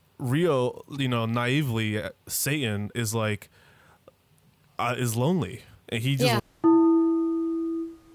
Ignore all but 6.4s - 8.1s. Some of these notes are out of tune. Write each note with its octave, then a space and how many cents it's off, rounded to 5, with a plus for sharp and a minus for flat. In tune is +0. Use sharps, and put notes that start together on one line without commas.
E4 +0 D#6 -15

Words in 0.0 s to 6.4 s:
Ryo, you know, naively uh, Satan is like uh, is lonely, and he just Yeah.